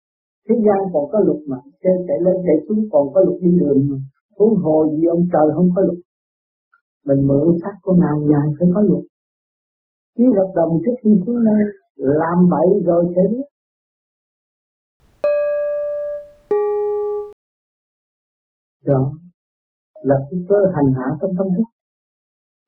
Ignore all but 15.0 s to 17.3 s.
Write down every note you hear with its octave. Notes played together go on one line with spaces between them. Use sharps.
D5
G#4